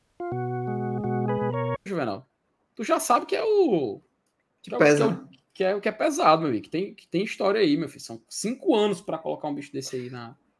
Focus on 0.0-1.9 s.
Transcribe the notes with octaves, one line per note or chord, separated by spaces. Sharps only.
F4
B2 F#4
G#3
B2 F#4
G#4 B4
B2
A#4 C#5